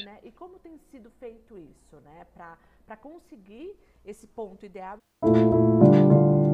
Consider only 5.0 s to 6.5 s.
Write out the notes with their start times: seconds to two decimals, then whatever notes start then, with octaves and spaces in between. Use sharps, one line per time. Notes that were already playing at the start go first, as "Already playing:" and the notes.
5.22 A#2 A3 E4
5.51 A#2 A3 E4
5.80 D3 G3 D4 F4
6.10 D3 G3 D4 F4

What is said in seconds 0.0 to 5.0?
Né? E como tem sido feito isso, né? Para conseguir esse ponto ideal.